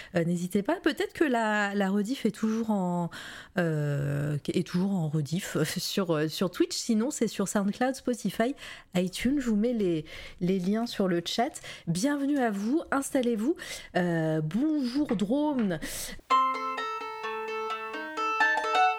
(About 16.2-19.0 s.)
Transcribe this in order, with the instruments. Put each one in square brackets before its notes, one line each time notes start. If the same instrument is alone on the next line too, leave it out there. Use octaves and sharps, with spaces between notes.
[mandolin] C4 C6
A4 C6
A4 A#5
A4
A3
A4
A3
D#4
A4
D#4 A5
A5
A4
F#5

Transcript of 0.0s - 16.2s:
N'hésitez pas, peut-être que la, la rediff est toujours en, est toujours en rediff sur, Twitch, sinon c'est sur SoundCloud, Spotify, iTunes. Je vous mets les, les liens sur le chat. Bienvenue à vous, installez-vous. Bonjour Drone,